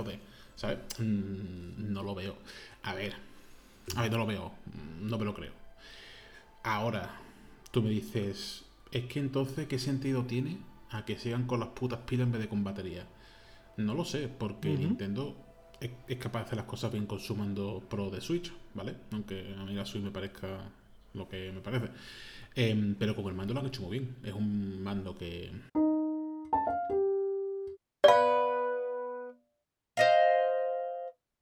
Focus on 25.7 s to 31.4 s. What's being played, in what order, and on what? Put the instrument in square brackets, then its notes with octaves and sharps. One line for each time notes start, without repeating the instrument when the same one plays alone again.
[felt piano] D#4
A5
F5
G4
[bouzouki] B3 B4 [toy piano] D5 F5
[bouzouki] C5 D#5 F5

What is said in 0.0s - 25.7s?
joder, ¿sabes? Mm, no lo veo. A ver, a ver, no lo veo, no me lo creo. Ahora, tú me dices, es que entonces, ¿qué sentido tiene a que sigan con las putas pilas en vez de con batería? No lo sé, porque Nintendo es, capaz de hacer las cosas bien con su mando Pro de Switch, ¿vale? Aunque a mí la Switch me parezca lo que me parece. Em, pero con el mando lo han hecho muy bien. Es un mando que,